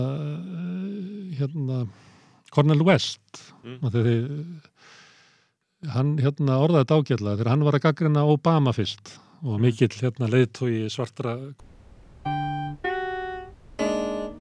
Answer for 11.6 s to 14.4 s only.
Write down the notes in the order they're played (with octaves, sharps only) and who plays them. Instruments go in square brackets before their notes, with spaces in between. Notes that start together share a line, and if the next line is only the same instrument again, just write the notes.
[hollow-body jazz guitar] D3 [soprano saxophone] G5
[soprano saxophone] F#4 [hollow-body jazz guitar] G4
[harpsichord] G#3 [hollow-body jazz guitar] A#3 D#4 E5 [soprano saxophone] D4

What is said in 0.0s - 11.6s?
eh, hérna, Cornel West, Mm. þegar hann hérna orðaði þetta ágætlega þegar hann var að gaggrina Obama fyrst og mikill hérna leiðtói svartra